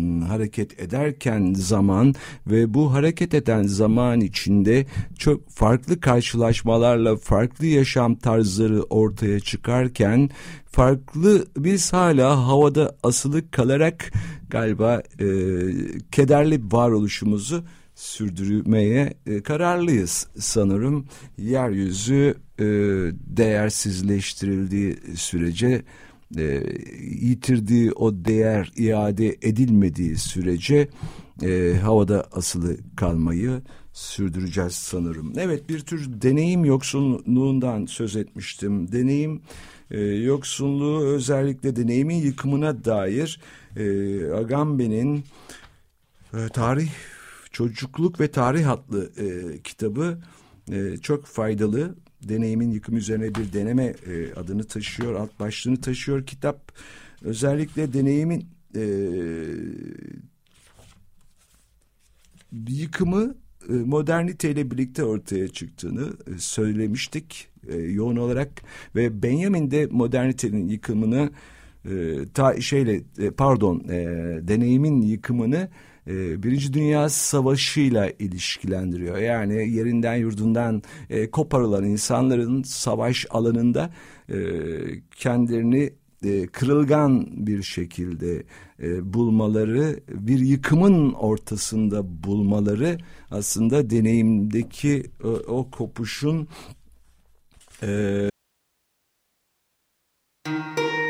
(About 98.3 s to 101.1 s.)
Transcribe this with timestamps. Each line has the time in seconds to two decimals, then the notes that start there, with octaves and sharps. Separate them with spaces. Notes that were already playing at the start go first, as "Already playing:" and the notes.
100.45 D#3
100.77 A#4